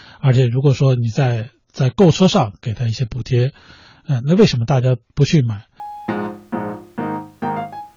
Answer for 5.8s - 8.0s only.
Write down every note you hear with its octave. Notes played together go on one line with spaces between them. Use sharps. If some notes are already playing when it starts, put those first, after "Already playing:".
Already playing: G#5
A#1 G#2 F3 G#3 D#4
A#1 G#2 F3 G#3 D#4
G#2 D#3 A#3 D#4
G#2 D#3 A#3 D#4 G5
F5
G#5